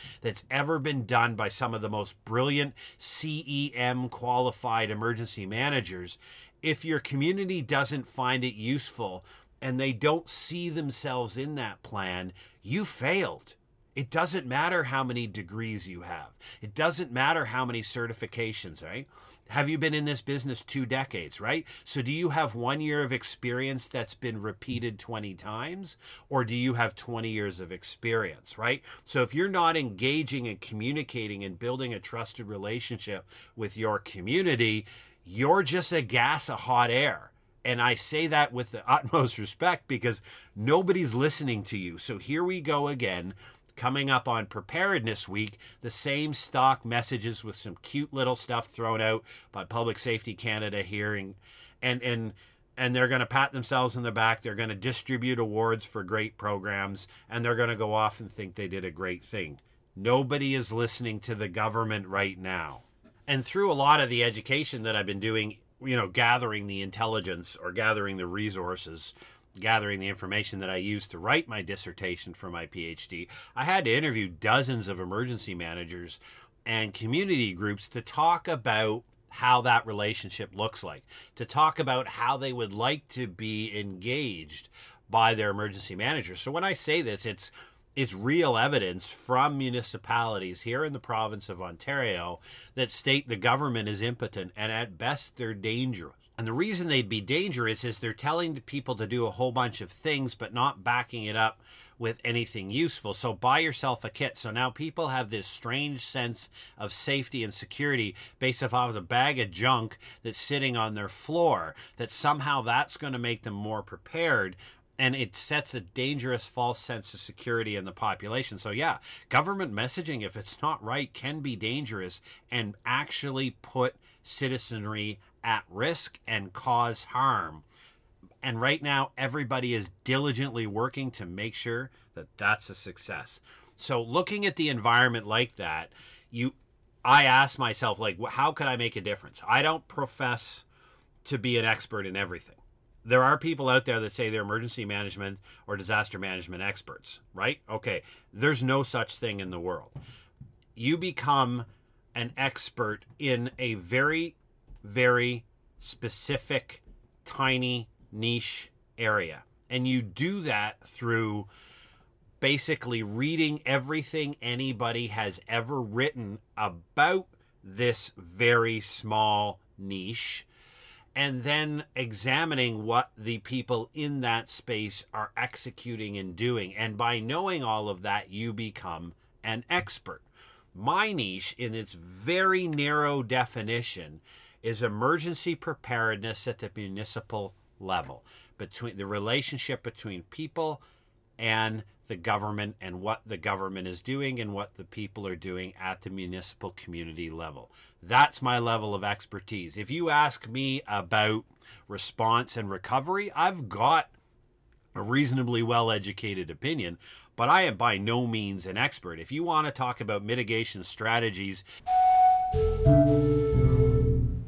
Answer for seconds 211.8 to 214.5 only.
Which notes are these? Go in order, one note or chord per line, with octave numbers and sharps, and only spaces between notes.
F#5
E1 A4
A#1 C#3 D4 E5
A4
D1 A#1 C3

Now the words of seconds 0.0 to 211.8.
that's ever been done by some of the most brilliant CEM qualified emergency managers. If your community doesn't find it useful and they don't see themselves in that plan, you failed. It doesn't matter how many degrees you have. It doesn't matter how many certifications, right? Have you been in this business two decades, right? So do you have one year of experience that's been repeated 20 times? Or do you have 20 years of experience, right? So if you're not engaging and communicating and building a trusted relationship with your community, you're just a gas of hot air. And I say that with the utmost respect because nobody's listening to you. So here we go again coming up on preparedness week the same stock messages with some cute little stuff thrown out by public safety canada here and and, and they're going to pat themselves in the back. They're going to distribute awards for great programs, and they're going to go off and think they did a great thing. Nobody is listening to the government right now. And through a lot of the education that I've been doing, you know, gathering the intelligence or gathering the resources, gathering the information that I used to write my dissertation for my PhD, I had to interview dozens of emergency managers and community groups to talk about how that relationship looks like, to talk about how they would like to be engaged by their emergency managers. So when I say this, it's it's real evidence from municipalities here in the province of Ontario that state the government is impotent and at best they're dangerous. And the reason they'd be dangerous is they're telling people to do a whole bunch of things, but not backing it up with anything useful. So buy yourself a kit. So now people have this strange sense of safety and security based off of a bag of junk that's sitting on their floor, that somehow that's going to make them more prepared and it sets a dangerous false sense of security in the population. So yeah, government messaging, if it's not right, can be dangerous and actually put citizenry at risk and cause harm. And right now, everybody is diligently working to make sure that that's a success. So looking at the environment like that, you, I ask myself, like, how could I make a difference? I don't profess to be an expert in everything there are people out there that say they're emergency management or disaster management experts, right? Okay, there's no such thing in the world. You become an expert in a very, very specific, tiny niche area. And you do that through basically reading everything anybody has ever written about this very small niche and then examining what the people in that space are executing and doing. And by knowing all of that, you become an expert. My niche, in its very narrow definition, is emergency preparedness at the municipal level, between the relationship between people and the government and what the government is doing and what the people are doing at the municipal community level. That's my level of expertise. If you ask me about response and recovery, I've got a reasonably well educated opinion, but I am by no means an expert. If you want to talk about mitigation strategies,